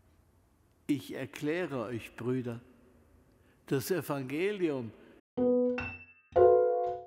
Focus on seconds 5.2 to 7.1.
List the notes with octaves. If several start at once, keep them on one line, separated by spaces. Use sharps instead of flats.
B3
E7
F#4 A4 B4 C5 F5